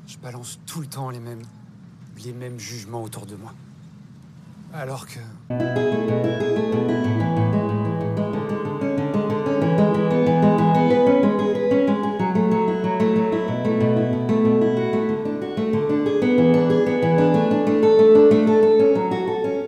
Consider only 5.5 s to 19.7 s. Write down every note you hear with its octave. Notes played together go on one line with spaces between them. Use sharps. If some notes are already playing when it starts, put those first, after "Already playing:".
Already playing: B2
E4
G#4
A3
B2
E4
G#4
A3
B2
E4
A2
E3
A2
G#3
A2
E3
A2
G#3
D3
G#3
D3
C#4
D3
G#3
D3
C#4
E3
G#3
E3
B3
E3
G#3
E3
B3
B4
C#4
G#3
G#4
B4
C#4
G#3
G#4
F#3
A3
F#3
E4
F#3
A3
F#3
E4
B2
A3
B2
E4
B2
A3
B2
E4
F#4
A3
D3
D4
F#4
A3
D3
D4
G#4
B3
E3
D4
G#4
B3
E3
D4
A3
D4
A3
A4
A3
D4
A3
A4
A4
C#4
F#3
F#4
A4
C#4